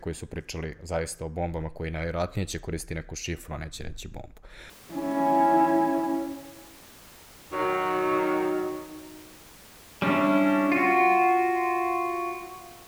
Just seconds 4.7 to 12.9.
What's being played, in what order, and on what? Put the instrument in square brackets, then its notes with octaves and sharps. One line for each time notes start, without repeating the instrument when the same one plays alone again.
[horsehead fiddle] C#4 E4
[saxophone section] D#3 F#3 [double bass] D#4 [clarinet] F#4
[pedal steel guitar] G3 C#4 D4 E4
F4 F#4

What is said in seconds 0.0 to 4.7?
koji su pričali zaista o bombama koji najvjerojatnije će koristiti neku šifru, a neće reći bombu.